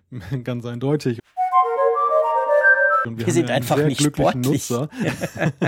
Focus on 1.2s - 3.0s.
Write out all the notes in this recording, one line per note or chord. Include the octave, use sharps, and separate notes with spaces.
F#5
C6
A#4
C#5
D6
D#5
A#5
C5
D5
G6
C#5
E6